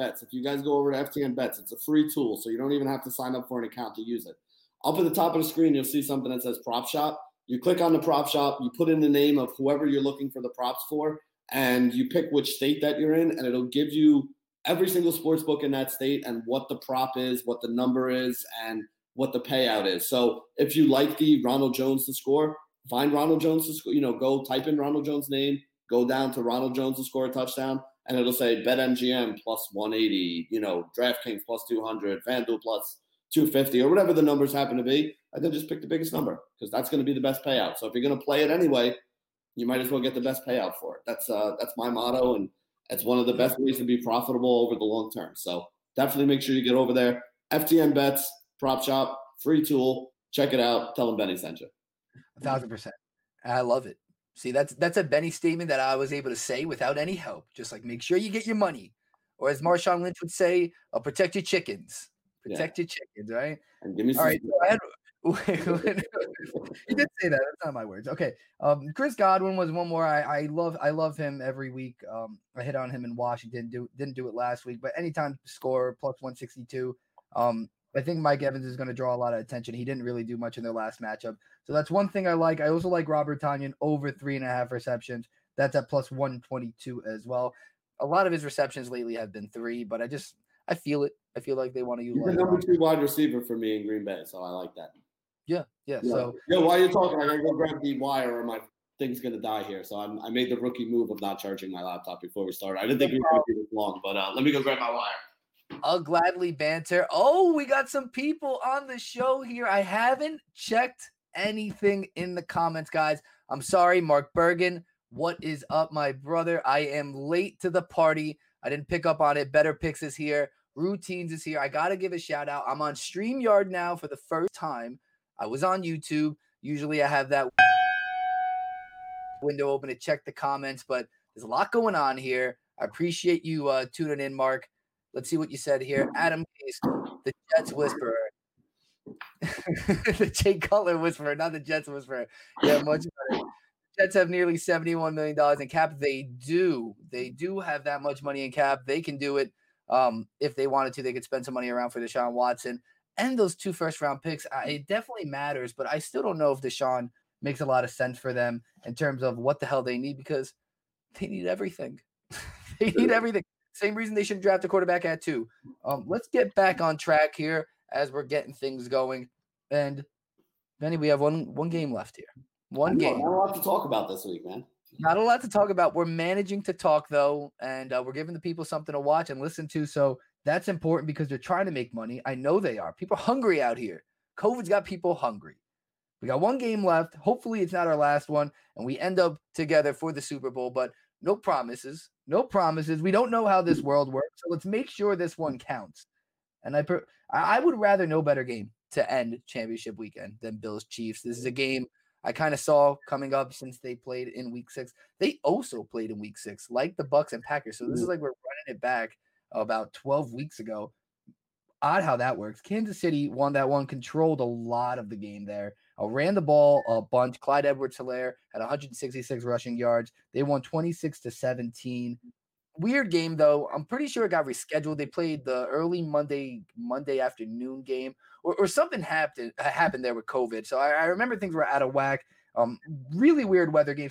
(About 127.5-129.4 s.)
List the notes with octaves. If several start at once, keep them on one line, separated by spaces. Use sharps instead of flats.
F#5 G6 G#6 D#7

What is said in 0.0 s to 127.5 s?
Bets. If you guys go over to FTN Bets, it's a free tool, so you don't even have to sign up for an account to use it. Up at the top of the screen, you'll see something that says Prop Shop. You click on the prop shop, you put in the name of whoever you're looking for the props for, and you pick which state that you're in, and it'll give you every single sports book in that state and what the prop is, what the number is, and what the payout is. So if you like the Ronald Jones to score, find Ronald Jones to score. You know, go type in Ronald Jones' name, go down to Ronald Jones to score a touchdown, and it'll say BetMGM plus 180. You know, DraftKings plus 200, FanDuel plus 250, or whatever the numbers happen to be. And then just pick the biggest number because that's going to be the best payout. So if you're going to play it anyway, you might as well get the best payout for it. That's uh, that's my motto, and it's one of the best ways to be profitable over the long term. So definitely make sure you get over there. FTN bets, prop shop, free tool. Check it out. Tell them Benny sent you. A thousand percent. I love it. See, that's that's a Benny statement that I was able to say without any help. Just like make sure you get your money, or as Marshawn Lynch would say, uh, protect your chickens. Protect yeah. your chickens, right? And give me All right. So I, had, he did say that. That's not my words. Okay. Um, Chris Godwin was one more. I, I love I love him every week. Um, I hit on him in Washington. Do didn't do it last week, but anytime score plus one sixty two. Um, I think Mike Evans is going to draw a lot of attention. He didn't really do much in their last matchup. So that's one thing I like. I also like Robert Tonyan over three and a half receptions. That's at plus 122 as well. A lot of his receptions lately have been three, but I just I feel it. I feel like they want to use the number two wide receiver for me in Green Bay, so I like that. Yeah, yeah. yeah. So yeah, while you're talking, I gotta go grab the wire, or my thing's gonna die here. So I'm, i made the rookie move of not charging my laptop before we started. I didn't think we were gonna be this long, but uh, let me go grab my wire. I'll gladly banter. Oh, we got some people on the show here. I haven't checked anything in the comments, guys. I'm sorry, Mark Bergen. What is up, my brother? I am late to the party. I didn't pick up on it. Better Picks is here. Routines is here. I got to give a shout out. I'm on StreamYard now for the first time. I was on YouTube. Usually I have that